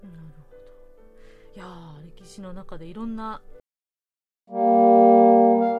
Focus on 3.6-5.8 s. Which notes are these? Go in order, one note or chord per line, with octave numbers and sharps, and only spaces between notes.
G3 A#3
F5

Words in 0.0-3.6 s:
なるほど。いや歴史の中でいろんな